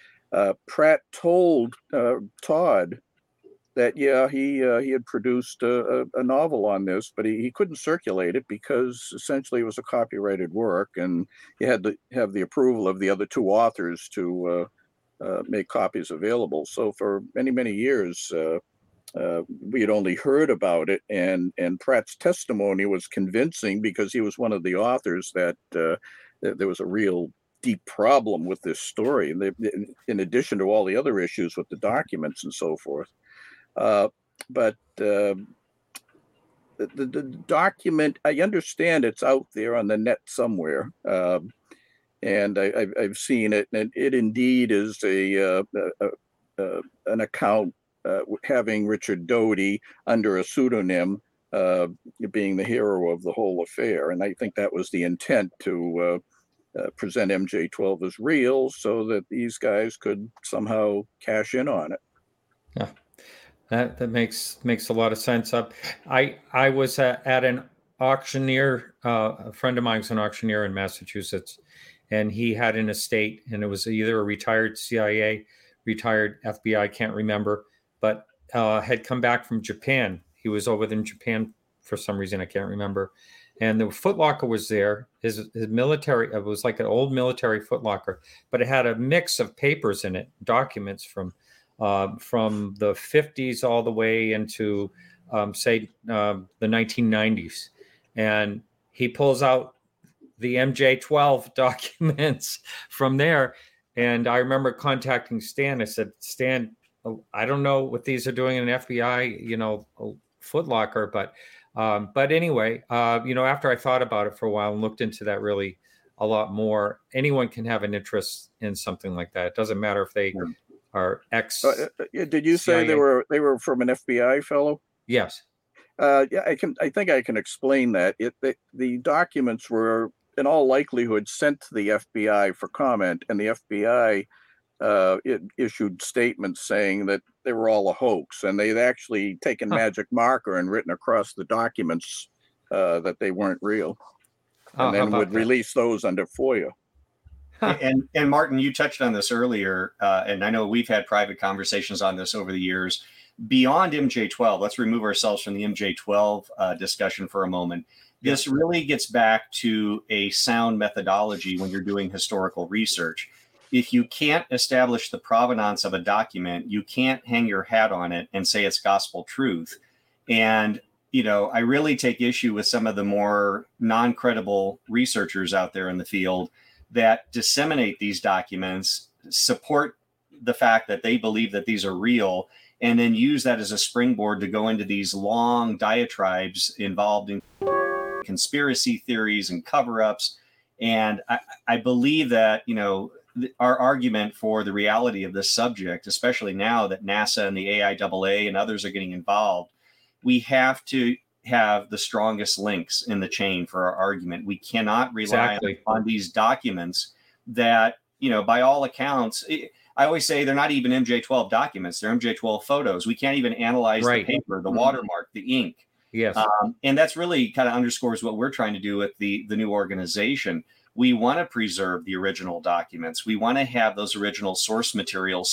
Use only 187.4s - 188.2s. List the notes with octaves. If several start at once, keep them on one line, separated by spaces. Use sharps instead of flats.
G4
C#5
F4